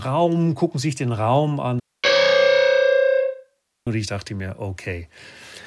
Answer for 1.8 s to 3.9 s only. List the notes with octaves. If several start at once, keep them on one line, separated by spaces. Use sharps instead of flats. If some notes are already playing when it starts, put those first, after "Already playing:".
C5 C#5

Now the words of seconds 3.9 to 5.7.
Und ich dachte mir, okay,